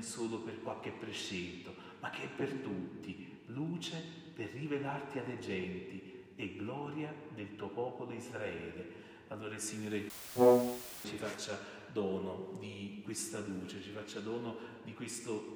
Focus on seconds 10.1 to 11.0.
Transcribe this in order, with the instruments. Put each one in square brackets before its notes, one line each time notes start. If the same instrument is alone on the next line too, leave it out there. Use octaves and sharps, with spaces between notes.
[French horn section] B2